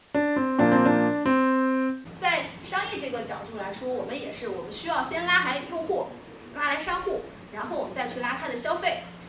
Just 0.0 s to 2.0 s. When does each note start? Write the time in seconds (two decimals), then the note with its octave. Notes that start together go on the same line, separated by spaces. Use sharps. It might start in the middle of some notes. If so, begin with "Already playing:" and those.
0.14 D4
0.36 C4
0.59 A#2 F3 A#3 D4
0.72 C4
0.85 D4
1.26 C4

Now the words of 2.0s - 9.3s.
在商业这个角度来说，我们也是，我们需要先拉来用户，拉来商户，然后我们再去拉他的消费，